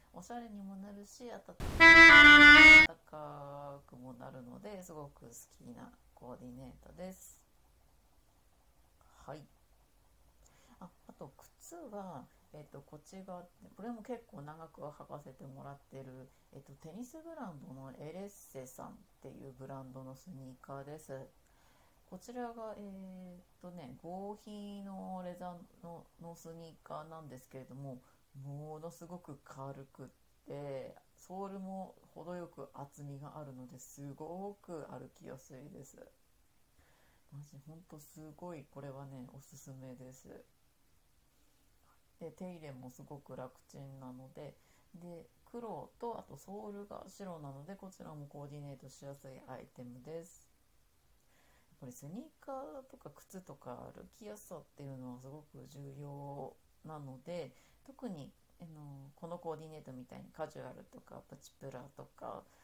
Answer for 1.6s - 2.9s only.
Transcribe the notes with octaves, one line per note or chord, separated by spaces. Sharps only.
E4
E4
D4
D4
D4
D#4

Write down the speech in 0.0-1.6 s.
おしゃれにもなるし暖